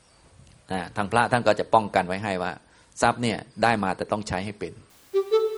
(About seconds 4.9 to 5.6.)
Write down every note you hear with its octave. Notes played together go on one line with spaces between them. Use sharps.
G4
A4